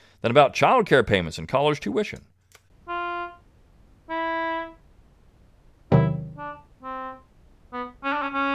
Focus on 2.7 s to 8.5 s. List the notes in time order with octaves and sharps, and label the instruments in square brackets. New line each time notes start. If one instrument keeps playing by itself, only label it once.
[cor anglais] F4
E4
[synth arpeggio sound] E2 C3 D#3 F#3 [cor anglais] E4
[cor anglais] D4
C4
B3
C#4
D4
C#4
C#4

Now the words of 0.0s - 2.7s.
than about child care payments and college tuition.